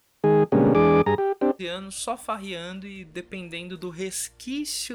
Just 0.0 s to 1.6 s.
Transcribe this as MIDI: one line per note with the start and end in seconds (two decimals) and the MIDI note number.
0.24 0.44 51
0.24 0.44 56
0.24 0.44 68
0.52 0.73 47
0.52 0.73 50
0.52 0.73 55
0.52 0.73 56
0.52 0.73 58
0.52 0.73 61
0.75 1.02 40
0.75 1.02 56
0.75 1.02 62
0.75 1.02 68
0.75 1.02 86
1.06 1.15 43
1.06 1.15 68
1.06 1.15 82
1.18 1.32 67
1.41 1.51 60
1.41 1.51 62
1.41 1.51 67